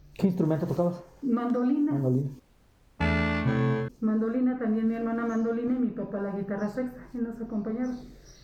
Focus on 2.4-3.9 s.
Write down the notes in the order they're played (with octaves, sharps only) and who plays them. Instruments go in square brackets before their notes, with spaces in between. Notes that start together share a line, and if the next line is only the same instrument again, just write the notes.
[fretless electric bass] E2 [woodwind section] A3 [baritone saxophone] D4
[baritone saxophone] A2 [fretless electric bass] C3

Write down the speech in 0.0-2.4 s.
¿Qué instrumento tocabas? Mandolina. Mandolina.